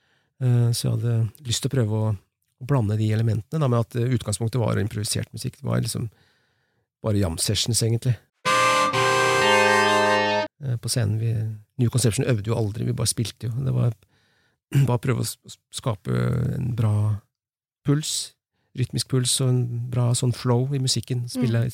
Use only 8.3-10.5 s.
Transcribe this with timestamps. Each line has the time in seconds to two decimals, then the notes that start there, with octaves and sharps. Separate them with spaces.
8.46 G#3 D4 C5 D6
8.94 B2 D#3 G4 C5
9.41 G#2 D#4 A5